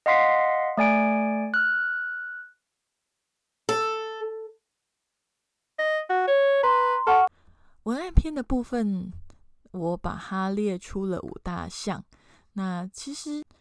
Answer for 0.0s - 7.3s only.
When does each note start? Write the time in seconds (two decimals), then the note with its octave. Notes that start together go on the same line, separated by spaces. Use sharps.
0.06 D#5 F5 F#5 C6 B6 C7
0.77 A3 D5 G#5 D7
1.54 F6 F#6
3.69 A4
5.79 D#5
6.10 F#4
6.28 C#5
6.63 B4 A#5 C6
7.07 A4 F#5 C#6 F6